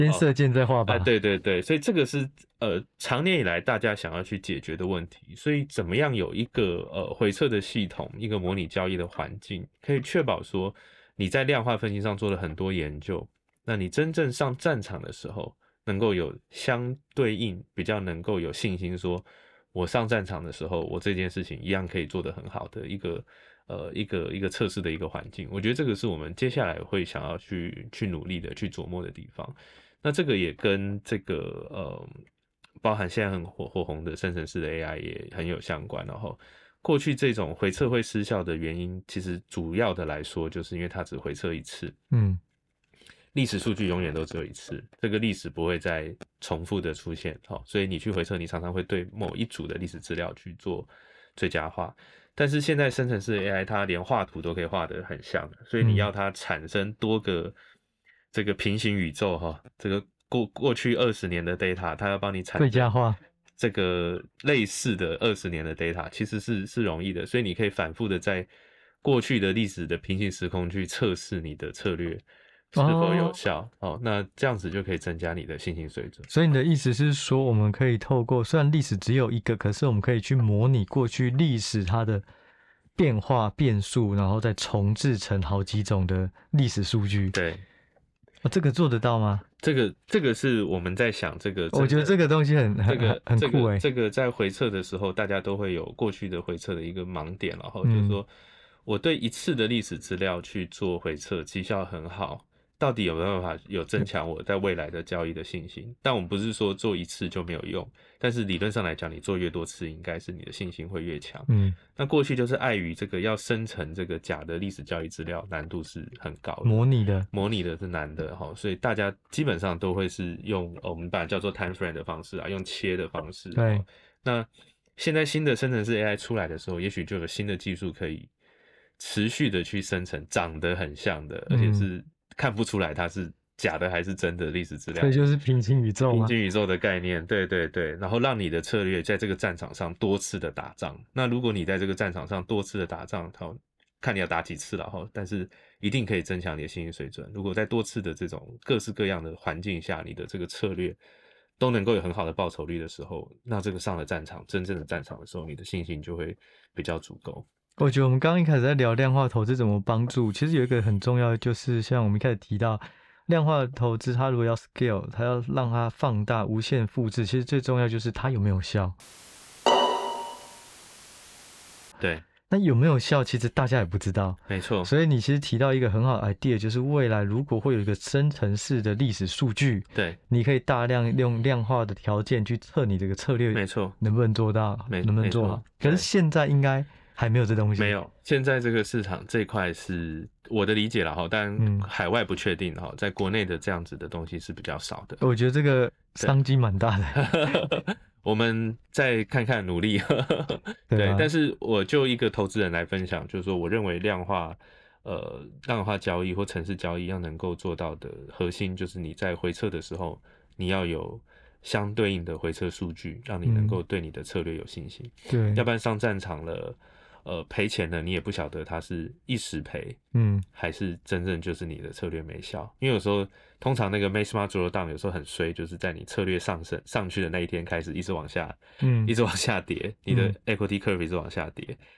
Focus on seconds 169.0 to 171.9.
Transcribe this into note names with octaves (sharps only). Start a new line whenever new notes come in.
A#5 B5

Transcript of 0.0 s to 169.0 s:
先射箭再画靶。哎，对对对，所以这个是呃，长年以来大家想要去解决的问题。所以怎么样有一个呃回测的系统，一个模拟交易的环境，可以确保说你在量化分析上做了很多研究，那你真正上战场的时候。能够有相对应，比较能够有信心，说我上战场的时候，我这件事情一样可以做得很好的一个呃一个一个测试的一个环境。我觉得这个是我们接下来会想要去去努力的去琢磨的地方。那这个也跟这个呃，包含现在很火火红的生成式的 AI 也很有相关。然后过去这种回测会失效的原因，其实主要的来说，就是因为它只回测一次。嗯。历史数据永远都只有一次，这个历史不会再重复的出现，好，所以你去回测，你常常会对某一组的历史资料去做最佳化。但是现在生成式 AI 它连画图都可以画得很像的，所以你要它产生多个 这个平行宇宙哈，这个过过去二十年的 data，它要帮你产生最佳化 这个类似的二十年的 data，其实是是容易的，所以你可以反复的在 过去的历史的平行时空去测试你的策略。是否有效？哦，那这样子就可以增加你的信心水准。所以你的意思是说，我们可以透过虽然历史只有一个，可是我们可以去模拟过去历史它的变化变数，然后再重置成好几种的历史数据。对，哦，这个做得到吗？这个这个是我们在想这个。我觉得这个东西很很、这个、很酷诶。这个在回测的时候，大家都会有过去的回测的一个盲点，然后就是说我对一次的历史资料去做回测，绩效很好。到底有没有办法有增强我在未来的交易的信心？但我们不是说做一次就没有用，但是理论上来讲，你做越多次，应该是你的信心会越强。嗯，那过去就是碍于这个要生成这个假的历史交易资料，难度是很高的，模拟的，模拟的是难的哈，所以大家基本上都会是用我们把它叫做 time frame 的方式啊，用切的方式。对，那 现在新的生成式 AI 出来的时候，也许就有新的技术可以 持续的去生成长得很像的，而且是。看不出来它是假的还是真的历史资料，这就是平行宇宙，平行宇宙的概念，对对对，然后让你的策略在这个战场上多次的打仗。那如果你在这个战场上多次的打仗，好，看你要打几次了哈，但是一定可以增强你的信心水准。如果在多次的这种各式各样的环境下，你的这个策略都能够有很好的报酬率的时候，那这个上了战场，真正的战场的时候，你的信心就会比较足够。我觉得我们刚刚一开始在聊量化投资怎么帮助，其实有一个很重要的，就是像我们一开始提到 量化投资，它如果要 scale，它要让它放大、无限复制，其实最重要就是它有没有效。